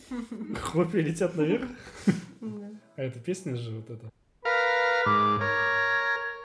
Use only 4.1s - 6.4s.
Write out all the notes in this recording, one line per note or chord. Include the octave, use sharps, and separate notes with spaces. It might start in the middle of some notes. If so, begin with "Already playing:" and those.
A#4 B4 F5
G#2 D6
A#4 C#5